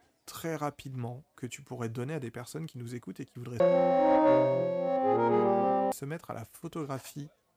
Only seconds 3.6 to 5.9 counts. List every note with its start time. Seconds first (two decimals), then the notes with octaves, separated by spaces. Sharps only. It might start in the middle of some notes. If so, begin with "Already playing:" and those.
Already playing: F3 C#5
3.70 C4
3.97 D#4
4.24 C3 C#5
4.51 F3
4.76 C4
5.03 A#2 G#4
5.16 A#4
5.28 G3 G#4
5.43 G4
5.57 C4